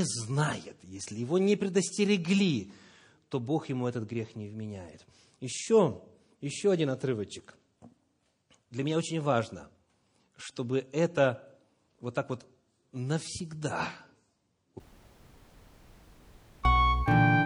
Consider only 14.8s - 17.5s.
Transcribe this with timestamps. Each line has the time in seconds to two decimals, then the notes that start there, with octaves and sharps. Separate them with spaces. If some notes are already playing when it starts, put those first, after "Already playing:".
16.65 B1 F#5 C#6
17.08 A#2 D3 E3 G5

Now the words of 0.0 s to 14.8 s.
знает, если его не предостерегли, то Бог ему этот грех не вменяет. Еще, еще один отрывочек. Для меня очень важно, чтобы это вот так вот навсегда у